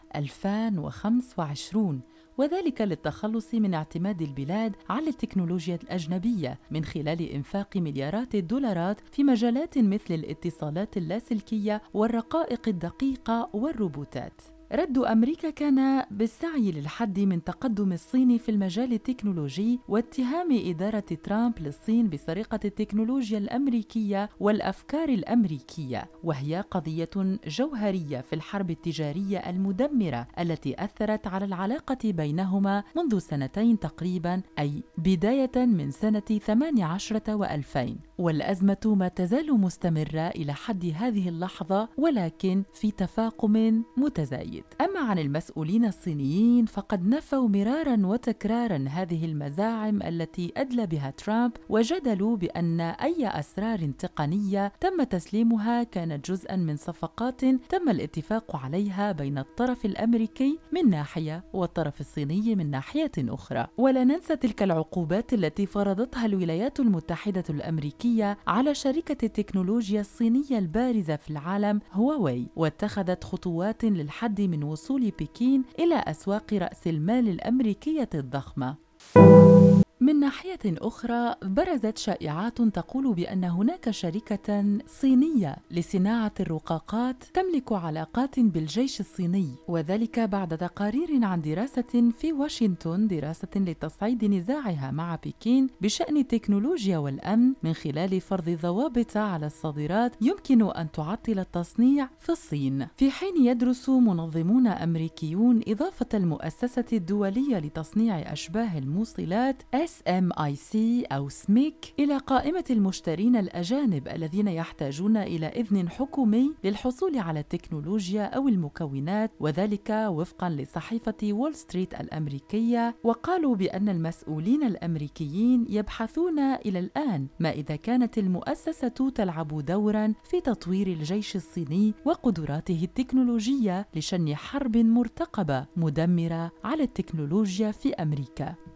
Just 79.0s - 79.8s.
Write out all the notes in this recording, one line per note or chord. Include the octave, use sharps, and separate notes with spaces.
G#2 E3 G3 B4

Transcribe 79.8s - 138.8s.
من ناحية أخرى برزت شائعات تقول بأن هناك شركة صينية لصناعة الرقاقات تملك علاقات بالجيش الصيني وذلك بعد تقارير عن دراسة في واشنطن دراسة لتصعيد نزاعها مع بكين بشأن التكنولوجيا والأمن. من خلال فرض ضوابط على الصادرات يمكن أن تعطل التصنيع في الصين. في حين يدرس منظمون أمريكيون إضافة المؤسسة الدولية لتصنيع أشباه الموصلات SMIC أو SMIC إلى قائمة المشترين الأجانب الذين يحتاجون إلى إذن حكومي للحصول على التكنولوجيا أو المكونات وذلك وفقا لصحيفة وول ستريت الأمريكية وقالوا بأن المسؤولين الأمريكيين يبحثون إلى الآن ما إذا كانت المؤسسة تلعب دورا في تطوير الجيش الصيني وقدراته التكنولوجية لشن حرب مرتقبة مدمرة على التكنولوجيا في أمريكا.